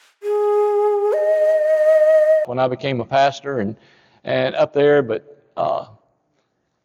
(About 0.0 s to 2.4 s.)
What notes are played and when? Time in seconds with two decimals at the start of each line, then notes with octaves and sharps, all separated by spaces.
0.23 G#4
1.13 D#5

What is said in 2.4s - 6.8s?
when I became a pastor and, and up there. But, uh,